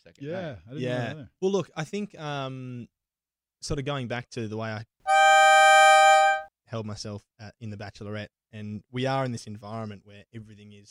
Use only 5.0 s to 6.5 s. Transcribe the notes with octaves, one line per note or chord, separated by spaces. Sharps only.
D#5 G5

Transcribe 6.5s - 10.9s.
held myself at, in the Bachelorette, and we are in this environment where everything is